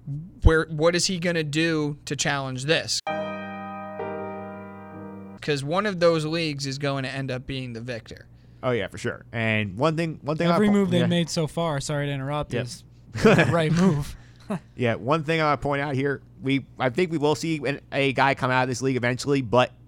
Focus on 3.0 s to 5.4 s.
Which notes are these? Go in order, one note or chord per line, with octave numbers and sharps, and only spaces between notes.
G2 D#3 D#5 G5
G2 D#3 G4 A#4
G2 D#3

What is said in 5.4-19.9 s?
Because one of those leagues is going to end up being the victor. Oh yeah, for sure. And one thing, one thing. Every I, move they've yeah. made so far, sorry to interrupt, Yep. is the right move. Yeah, one thing I want to point out here, we I think we will see an, a guy come out of this league eventually, but